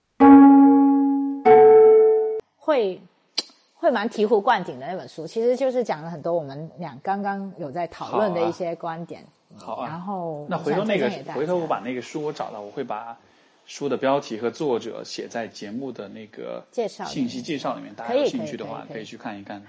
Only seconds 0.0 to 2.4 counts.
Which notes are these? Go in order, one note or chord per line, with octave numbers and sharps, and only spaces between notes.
C#4 A#4 C#5 G#5
E4 A4 F#5 A5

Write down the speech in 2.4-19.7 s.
会会蛮醍醐灌顶的那本书，其实就是讲了很多我们俩刚刚有在讨论的一些观点。好啊，然后那回头那个回头我把那个书我找到，我会把书的标题和作者写在节目的那个介绍信息介绍里面，大家有兴趣的话可以去看一看。